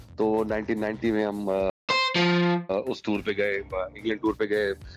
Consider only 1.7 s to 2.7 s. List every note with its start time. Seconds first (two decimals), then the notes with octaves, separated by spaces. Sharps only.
1.90 C5
2.15 F3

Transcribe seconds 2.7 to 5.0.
उस टूर पे गए इंग्लैंड टूर पे गए।